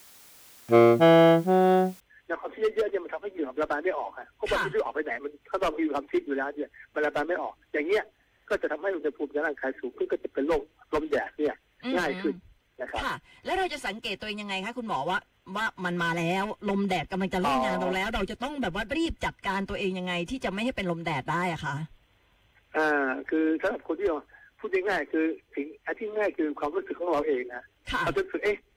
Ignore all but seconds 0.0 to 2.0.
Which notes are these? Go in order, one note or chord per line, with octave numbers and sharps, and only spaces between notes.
A#2
E3
F#3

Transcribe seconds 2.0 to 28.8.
นะความชื้นเยอะๆเนี่ยมันทำให้เหงื่อระบายไม่ออกอะเพราะมันไม่ได้ออกไปไหนมันถ้าเรามีความชื้นอยู่แล้วเนี่ยมันระบายไม่ออก อย่างเงี้ยก็จะทำให้อุณหภูมิในร่างกายสูงขึ้นก็จะเป็นโรคลมแดดเนี่ยง่ายขึ้นนะครับค่ะแล้วเราจะสังเกตตัวเองยังไงคะคุณหมอว่าว่ามันมาแล้ว ลมแดดกำลังจะเล่นงานเราแล้ว เราจะต้องแบบว่ารีบจัดการตัวเองยังไง ที่จะไม่ให้เป็นลมแดดได้อะคะอ่า คือสำหรับคนที่เราพูดง่ายๆคือสิ่งอันที่ง่ายคือความรู้สึกของเราเองนะค่ะเราจะรู้สึกเอ๊ะ